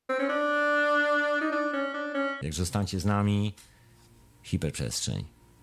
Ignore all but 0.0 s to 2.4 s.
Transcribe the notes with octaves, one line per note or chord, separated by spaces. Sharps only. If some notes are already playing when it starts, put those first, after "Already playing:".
C4
C#4
D4
D#4
D4
C#4
D4
C#4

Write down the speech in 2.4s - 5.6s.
Także zostańcie z nami. Hiperprzestrzeń.